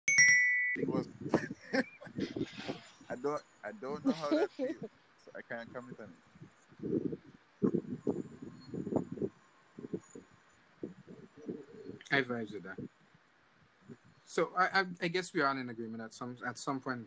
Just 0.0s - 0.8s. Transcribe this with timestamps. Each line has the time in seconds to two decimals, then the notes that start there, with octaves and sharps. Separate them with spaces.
0.08 C#7
0.18 B6
0.28 B6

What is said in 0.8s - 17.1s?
she was. I don't I don't know how that feels, so I can't comment on it. I vibes with that. So I, I I guess we are in agreement at some at some point in